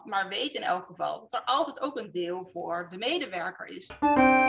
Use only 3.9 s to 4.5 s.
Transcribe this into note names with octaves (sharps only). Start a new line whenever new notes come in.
D4 A5
C4 G5